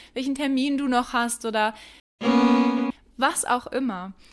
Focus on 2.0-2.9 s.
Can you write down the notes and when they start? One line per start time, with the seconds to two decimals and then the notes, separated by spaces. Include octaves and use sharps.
2.21 A#3 B3 C#4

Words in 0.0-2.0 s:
welchen Termin du noch hast oder